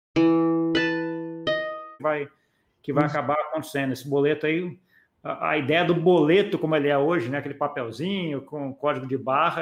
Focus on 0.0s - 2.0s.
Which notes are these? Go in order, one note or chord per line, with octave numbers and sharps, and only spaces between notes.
E3
B4 A5
D#5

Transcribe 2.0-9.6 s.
vai, que vai acabar acontecendo. Esse boleto aí, a, a, ideia do boleto como ele é hoje, né? Aquele papelzinho com código de barra,